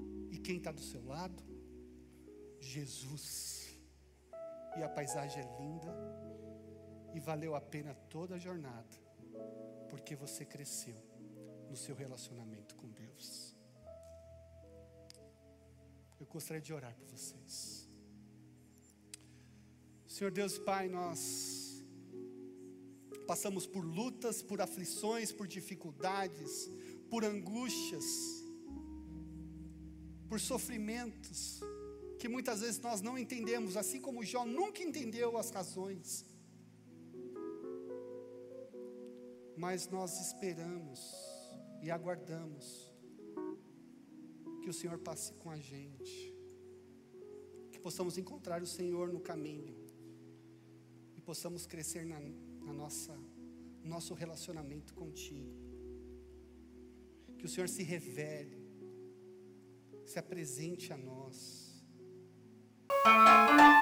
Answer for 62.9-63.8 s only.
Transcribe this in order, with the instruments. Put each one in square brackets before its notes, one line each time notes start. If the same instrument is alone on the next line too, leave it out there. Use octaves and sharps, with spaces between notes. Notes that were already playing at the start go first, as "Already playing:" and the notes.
Already playing: [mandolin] C#5
A3
F4 G#5
D4
A5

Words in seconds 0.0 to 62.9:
E quem está do seu lado? Jesus. E a paisagem é linda. E valeu a pena toda a jornada. Porque você cresceu no seu relacionamento com Deus. Eu gostaria de orar por vocês. Senhor Deus Pai, nós passamos por lutas, por aflições, por dificuldades, por angústias, por sofrimentos, que muitas vezes nós não entendemos, assim como Jó nunca entendeu as razões. Mas nós esperamos e aguardamos que o Senhor passe com a gente, que possamos encontrar o Senhor no caminho possamos crescer na, na nossa nosso relacionamento contigo. Que o Senhor se revele, se apresente a nós.